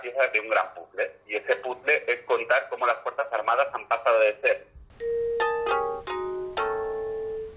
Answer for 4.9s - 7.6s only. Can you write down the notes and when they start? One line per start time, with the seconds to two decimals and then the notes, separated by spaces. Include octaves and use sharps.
5.00 A#4
5.40 D#5 G#5 A5
5.66 C#4 G4 G#4
6.07 G#3 D#4 F#4
6.57 D#3 A3 C#4 A4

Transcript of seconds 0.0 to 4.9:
pieza de un gran puzzle. Y ese puzzle es contar cómo las Fuerzas Armadas han pasado de ser